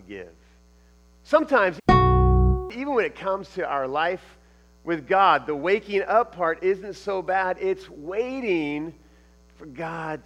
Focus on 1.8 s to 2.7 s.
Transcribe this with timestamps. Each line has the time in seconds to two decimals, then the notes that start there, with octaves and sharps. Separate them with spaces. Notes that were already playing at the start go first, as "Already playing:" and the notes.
1.89 B1 F#2 F#4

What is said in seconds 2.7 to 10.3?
even when it comes to our life with God. The waking up part isn't so bad, it's waiting for God